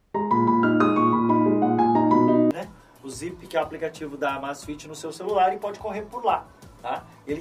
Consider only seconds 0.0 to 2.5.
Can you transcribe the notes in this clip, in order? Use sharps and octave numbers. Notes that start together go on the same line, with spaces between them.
G#3 A#5
A#2 B5
A#2 B5
D#4 F6
G#3 D#6
A#2 C#6
A#2 B5
D#4 B5
G#3
A#2 F#5
A#2 G#5
D#4 A#5
B2 B5
D#4